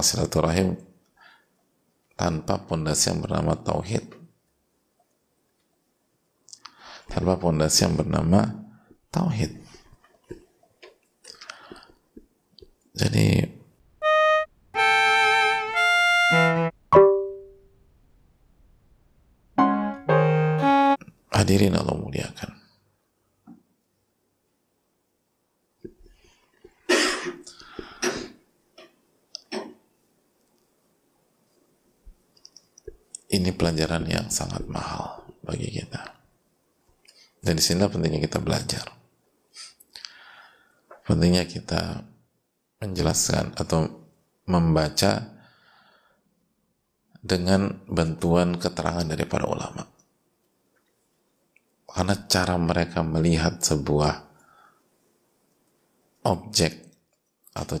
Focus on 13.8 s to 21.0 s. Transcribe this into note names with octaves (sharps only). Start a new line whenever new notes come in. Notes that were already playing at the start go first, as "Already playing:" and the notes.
D#5
A4 G5
F5
E3
G4 D5 B5 C#6
G#3 C#4 F#5 C6
D#3 G#4 C5 C#5
C#4